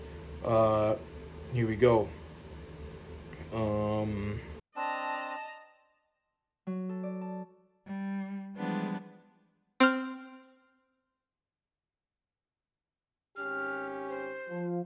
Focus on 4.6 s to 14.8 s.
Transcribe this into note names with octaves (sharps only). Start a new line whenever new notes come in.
C4 D4 D#5 A5 A#5
F#3
A4
D5
A5
G3
E3 F3 G3 G#3 B3 D4
C4 F6
G#1 C#4 G4 F6
C5
F3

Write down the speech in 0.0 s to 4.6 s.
Uh, here we go. Um,